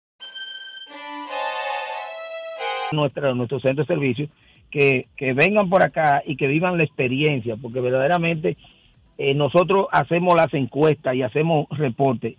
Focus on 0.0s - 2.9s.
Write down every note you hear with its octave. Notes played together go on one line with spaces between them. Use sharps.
G6
D4 B5
C5 C#5 D#5 F#5 G#5 A5
E5
G#4 A#4 C5 F#5 G5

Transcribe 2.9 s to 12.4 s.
nuestra, nuestro centro de servicio, que, que vengan por acá y que vivan la experiencia, porque verdaderamente eh, nosotros hacemos las encuestas y hacemos reportes.